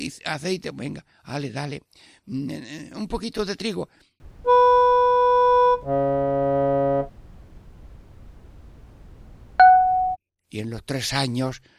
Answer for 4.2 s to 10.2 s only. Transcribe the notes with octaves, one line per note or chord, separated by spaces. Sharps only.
B4
C#3
F#5